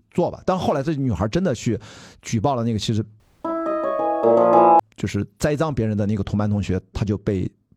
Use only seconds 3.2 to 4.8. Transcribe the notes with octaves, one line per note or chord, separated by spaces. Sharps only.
E4
D#5
C#5
E3
A#2
F3
E3